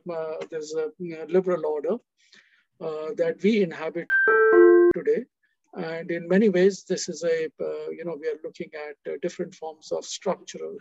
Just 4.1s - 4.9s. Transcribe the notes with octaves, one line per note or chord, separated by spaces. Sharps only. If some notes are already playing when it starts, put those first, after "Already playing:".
Already playing: G6
A4
F4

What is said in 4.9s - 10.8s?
today. And in many ways, this is a, you know, we are looking at different forms of structural